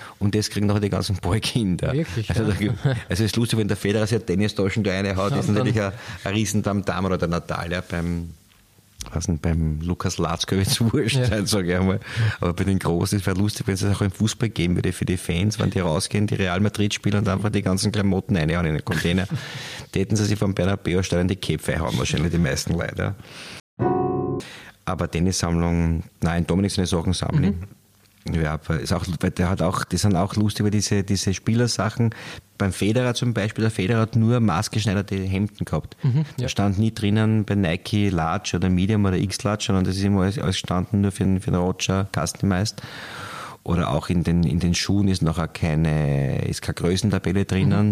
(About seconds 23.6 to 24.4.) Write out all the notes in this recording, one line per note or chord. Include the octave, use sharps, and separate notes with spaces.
C2 G2 C#3 F3 F#4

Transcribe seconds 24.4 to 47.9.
Aber Tennissammlung, nein, Dominik seine Sachen sammeln. Mhm. Ja, ist auch, der hat auch, die sind auch lustig über diese, diese Spielersachen. Beim Federer zum Beispiel, der Federer hat nur maßgeschneiderte Hemden gehabt. Mhm, ja. Da stand nie drinnen bei Nike Large oder Medium oder X-Large, sondern das ist immer alles gestanden nur für den, für den Roger customized. Oder auch in den, in den Schuhen ist noch keine, ist keine Größentabelle drinnen.